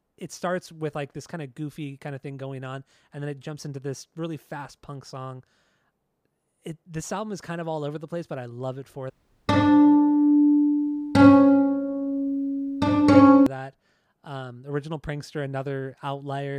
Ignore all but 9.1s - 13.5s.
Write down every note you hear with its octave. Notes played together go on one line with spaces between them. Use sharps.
D4
C#4
D4
C#4